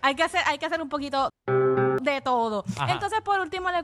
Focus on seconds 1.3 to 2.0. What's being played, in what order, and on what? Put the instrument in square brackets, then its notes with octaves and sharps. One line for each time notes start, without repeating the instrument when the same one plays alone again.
[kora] C3
C3